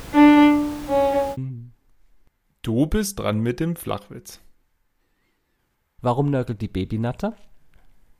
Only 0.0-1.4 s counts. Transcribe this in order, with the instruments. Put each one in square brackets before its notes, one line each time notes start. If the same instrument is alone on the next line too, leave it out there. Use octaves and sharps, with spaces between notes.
[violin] D4
C#4